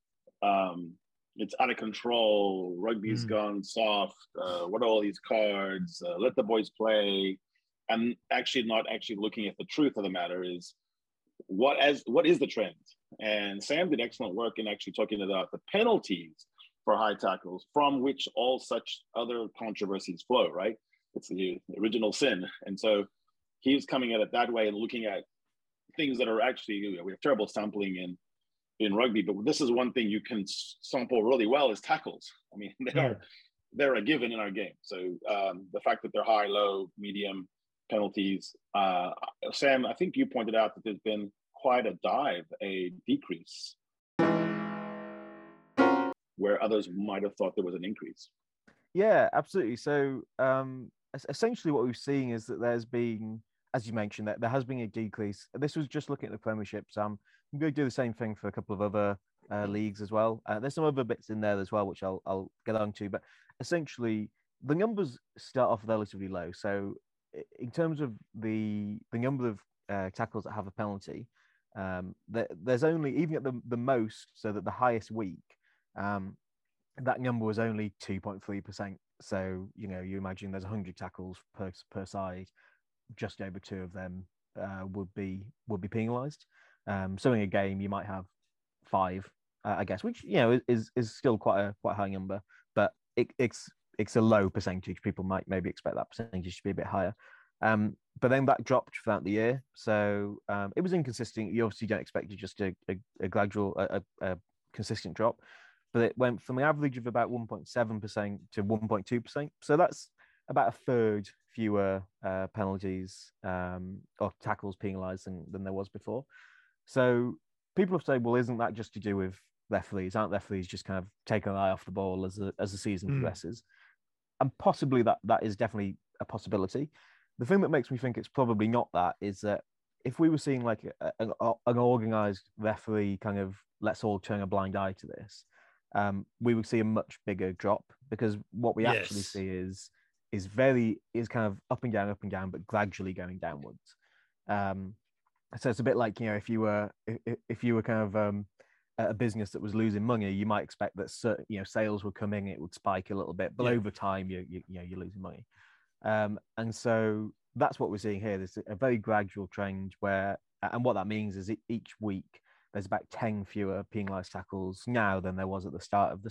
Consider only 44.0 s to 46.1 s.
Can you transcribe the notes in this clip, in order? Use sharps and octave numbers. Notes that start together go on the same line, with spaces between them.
G#1 E3
C4 C#4 F4 F#4 A#4